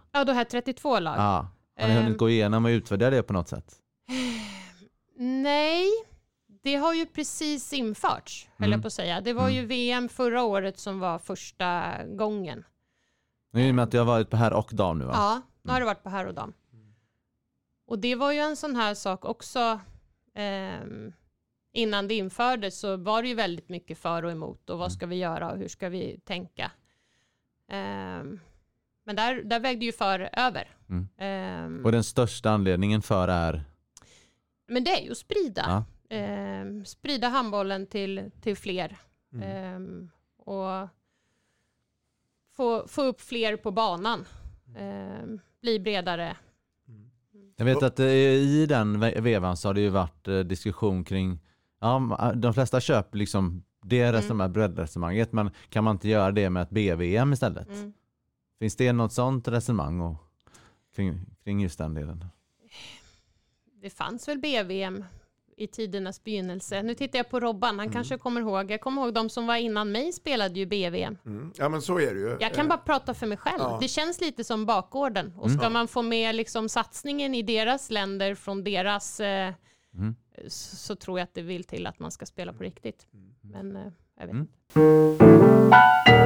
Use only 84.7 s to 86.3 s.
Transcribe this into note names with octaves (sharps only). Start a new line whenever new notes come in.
D#3
A2 D3 E3 F#3 A3
C3 G3 A3
F#5 A5 B5 F6 F#6
D#1 A#3 F#5 B6 F7